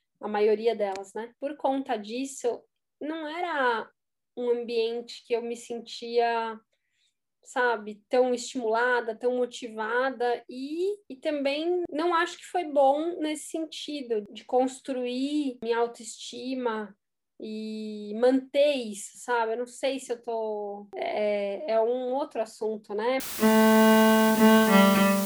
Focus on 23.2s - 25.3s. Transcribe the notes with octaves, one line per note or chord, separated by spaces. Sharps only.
A3
A3
G3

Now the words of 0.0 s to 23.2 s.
a maioria delas, né? Por conta disso, não era um ambiente que eu me sentia, sabe, tão estimulada, tão motivada e, e também não acho que foi bom nesse sentido de construir minha autoestima, e manter isso, sabe? Eu não sei se eu tô. É, é um outro assunto, né?